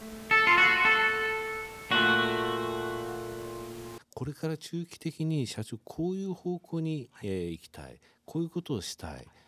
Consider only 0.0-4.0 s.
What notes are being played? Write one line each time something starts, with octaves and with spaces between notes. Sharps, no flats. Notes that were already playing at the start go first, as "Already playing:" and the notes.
Already playing: A3
A4
F4
F#4
A4
A#2 A3 F#4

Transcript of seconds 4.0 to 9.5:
これから中期的に社長こういう方向に、えー、行きたいこういうことをしたい、